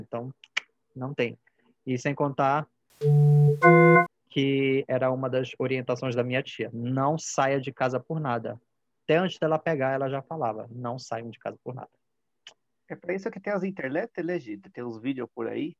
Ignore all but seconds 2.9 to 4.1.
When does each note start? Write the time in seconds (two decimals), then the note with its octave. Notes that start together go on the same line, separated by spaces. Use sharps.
3.04 D3
3.63 E3 F4 B4 F5